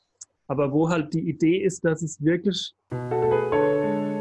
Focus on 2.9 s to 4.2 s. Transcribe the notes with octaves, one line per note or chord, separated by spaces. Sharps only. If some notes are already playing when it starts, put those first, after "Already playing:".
B2
F#4 A4
A3 A4
G#4 B4
D3 A4 C#5
G#3